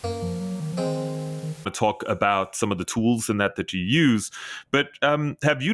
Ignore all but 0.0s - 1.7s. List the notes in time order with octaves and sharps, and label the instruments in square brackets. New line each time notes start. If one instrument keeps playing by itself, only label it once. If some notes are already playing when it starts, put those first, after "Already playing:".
[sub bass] F#2 [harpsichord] A#3
[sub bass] F3
F#3
D#3
F3
[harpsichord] G#3 C4
[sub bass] D#3
D#3